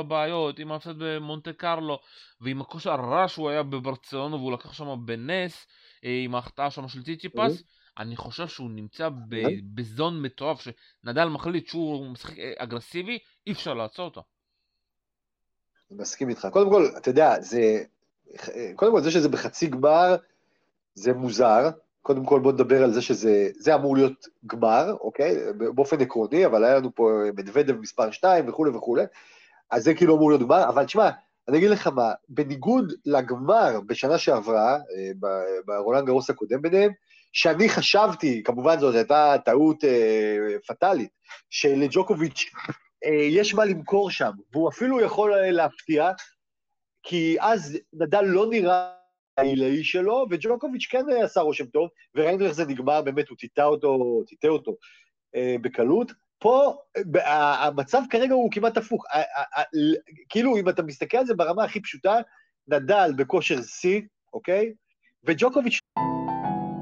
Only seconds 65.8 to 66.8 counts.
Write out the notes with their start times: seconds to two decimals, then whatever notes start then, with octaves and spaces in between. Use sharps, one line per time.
65.96 C2 C3 E3 A5 B5
66.28 G5 A5
66.43 G1 G2 E3 F#5 G#5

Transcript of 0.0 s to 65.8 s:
הבעיות, עם ההפסד במונטה קרלו, ועם הכושר הרע שהוא היה בברצלונה והוא לקח שם בנס, אה, עם ההחטאה שם של ציציפס, אני חושב שהוא נמצא אוקיי. בזון מטורף, שנדל מחליט שהוא משחק אה, אגרסיבי, אי אפשר לעצור אותו. מסכים איתך. קודם כל, אתה יודע, זה, קודם כל, זה שזה בחצי גמר, זה מוזר. קודם כל, בוא נדבר על זה שזה, זה אמור להיות גמר, אוקיי? באופן עקרוני, אבל היה לנו פה מדוודב מספר 2 וכולי וכולי, אז זה כאילו אמור להיות גמר, אבל תשמע, אני אגיד לך מה, בניגוד לגמר בשנה שעברה, אה, ברולנד גרוס הקודם ביניהם, שאני חשבתי, כמובן זאת הייתה טעות אה, פטאלית, שלג'וקוביץ' אה, יש מה למכור שם, והוא אפילו יכול אה, להפתיע, כי אז נדל לא נראה העילאי שלו, וג'וקוביץ' כן אה, עשה רושם טוב, וראינו איך זה נגמר, באמת, הוא טיטה אותו, טיטה אותו אה, בקלות. פה, אה, ב- ה- המצב כרגע הוא כמעט הפוך. ה- ה- ה- ל- כאילו, אם אתה מסתכל על זה ברמה הכי פשוטה, נדל בכושר שיא, אוקיי? וג'וקוביץ'